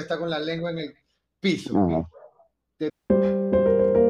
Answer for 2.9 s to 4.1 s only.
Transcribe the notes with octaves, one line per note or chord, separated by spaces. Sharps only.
G3 C5
G3 C5
A#4
C5
A#3 A#4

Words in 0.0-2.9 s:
está con la lengua en el piso. ¿Te